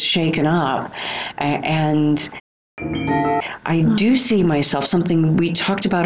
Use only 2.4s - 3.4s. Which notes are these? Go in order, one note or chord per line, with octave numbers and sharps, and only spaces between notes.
D#2 E4 D7
A1 C#7 G7
D3 G4 F5 A5 A#6
E6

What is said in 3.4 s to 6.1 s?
I hmm. do see myself, something we talked about